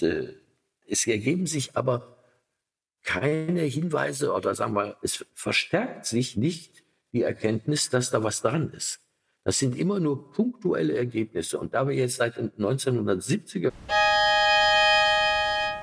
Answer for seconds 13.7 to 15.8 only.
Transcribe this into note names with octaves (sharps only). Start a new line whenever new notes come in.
D#5 G#5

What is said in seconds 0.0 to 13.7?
äh, es ergeben sich aber keine Hinweise oder sagen wir, es verstärkt sich nicht die Erkenntnis, dass da was dran ist. Das sind immer nur punktuelle Ergebnisse. Und da wir jetzt seit den 1970er